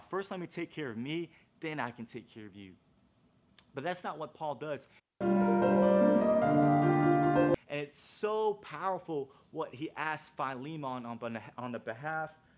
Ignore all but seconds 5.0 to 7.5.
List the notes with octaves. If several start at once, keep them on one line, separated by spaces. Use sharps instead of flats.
G3 F4
A#4
G3 C5
D5
A#3
D#5
D3 F5
G4
F4 G4
F4
F4
C5